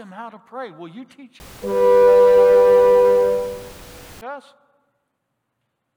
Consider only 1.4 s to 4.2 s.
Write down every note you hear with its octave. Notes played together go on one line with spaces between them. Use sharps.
G3 B4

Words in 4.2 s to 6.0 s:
us?